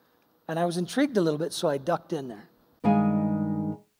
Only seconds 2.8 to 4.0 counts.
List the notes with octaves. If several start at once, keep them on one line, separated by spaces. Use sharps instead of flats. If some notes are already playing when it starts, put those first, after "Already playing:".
G2 D#3 G#3 F5 G#5